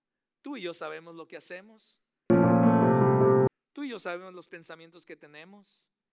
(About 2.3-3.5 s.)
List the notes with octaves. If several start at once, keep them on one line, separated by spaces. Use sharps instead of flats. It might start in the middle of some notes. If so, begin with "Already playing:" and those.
Already playing: A#2 F3 A3 C#4
A#2
A3
C3
G3
C3